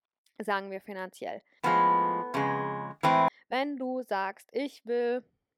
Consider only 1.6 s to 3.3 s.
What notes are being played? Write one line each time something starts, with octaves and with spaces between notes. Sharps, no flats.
A2 F3 G#3 B3
F2 C#3 G#3
A2 E3 G#3 C4